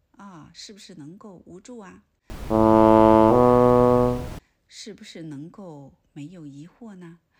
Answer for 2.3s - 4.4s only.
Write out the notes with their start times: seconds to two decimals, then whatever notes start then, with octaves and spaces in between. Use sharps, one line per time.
2.51 A2
3.32 B2